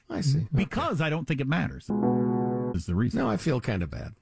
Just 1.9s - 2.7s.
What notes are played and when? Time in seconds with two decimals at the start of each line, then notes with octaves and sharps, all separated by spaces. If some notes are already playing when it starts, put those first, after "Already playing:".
Already playing: C#2 B2 G#3
2.03 B2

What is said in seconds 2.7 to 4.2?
Is the reason. No, I feel kind of bad.